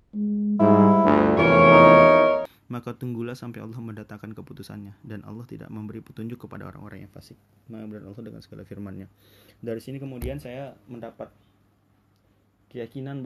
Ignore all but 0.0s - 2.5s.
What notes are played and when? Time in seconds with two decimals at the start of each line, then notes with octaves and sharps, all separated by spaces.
0.14 G#3
0.60 G#2 G3 E4
1.04 G1 D2
1.38 F1 E2 E3 E4 A#4 C#5
1.71 D#4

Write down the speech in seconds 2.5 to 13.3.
maka tunggulah sampai Allah mendatangkan keputusannya dan Allah tidak memberi petunjuk kepada orang-orang yang fasik. Mengambil Allah dengan segala firmannya. Dari sini kemudian saya mendapat keyakinan